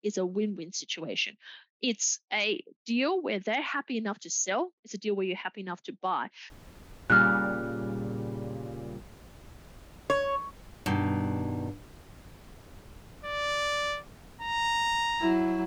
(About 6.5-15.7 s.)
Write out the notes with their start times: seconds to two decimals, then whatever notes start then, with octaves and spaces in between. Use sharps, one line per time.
7.10 A#2 C#3 G3 F6 F#6
10.10 C#5
10.86 G2 B2 D#3
13.25 D5
14.41 A#5
15.21 F#3 E4